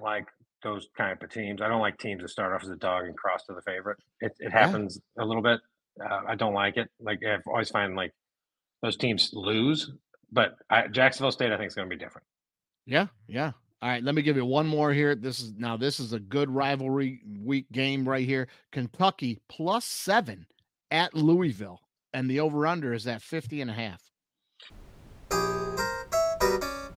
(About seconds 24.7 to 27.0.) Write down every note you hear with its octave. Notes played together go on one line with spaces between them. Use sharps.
A#1 G4 G#4 D#6
A#4 C5
C#5 E5
B2 G3 A#4 B4 D5 D#6
C#4 D5